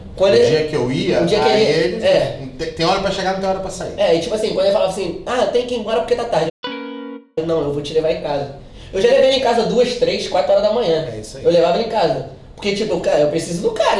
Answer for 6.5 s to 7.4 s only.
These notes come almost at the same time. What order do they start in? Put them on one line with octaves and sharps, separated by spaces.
B4 C#4 A#3 A#4